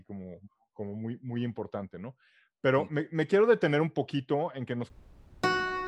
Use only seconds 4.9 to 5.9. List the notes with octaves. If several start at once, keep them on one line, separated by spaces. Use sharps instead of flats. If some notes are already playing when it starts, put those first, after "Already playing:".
F#4